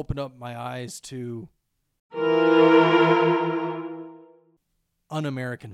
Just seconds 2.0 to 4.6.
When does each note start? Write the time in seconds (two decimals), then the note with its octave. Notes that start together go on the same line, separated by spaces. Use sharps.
2.16 E3 E4 F4 A#4